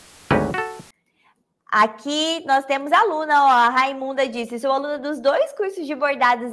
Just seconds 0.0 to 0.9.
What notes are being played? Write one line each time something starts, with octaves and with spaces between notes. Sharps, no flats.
G#1 D2 F#3 C#4 G4 B4
F#4 A4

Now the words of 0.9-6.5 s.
Aqui nós temos aluna, ó, a Raimunda disse: sou aluna dos dois cursos de bordados